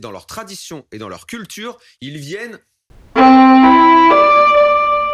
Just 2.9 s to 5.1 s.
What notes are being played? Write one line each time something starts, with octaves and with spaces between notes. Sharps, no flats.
C4
E4
D5
D5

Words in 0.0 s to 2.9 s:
dans leur tradition et dans leur culture, ils viennent